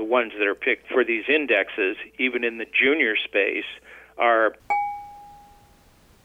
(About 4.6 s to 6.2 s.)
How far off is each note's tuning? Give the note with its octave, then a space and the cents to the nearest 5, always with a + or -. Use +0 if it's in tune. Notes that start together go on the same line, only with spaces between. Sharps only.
G#5 -25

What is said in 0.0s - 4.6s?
The ones that are picked for these indexes, even in the junior space, are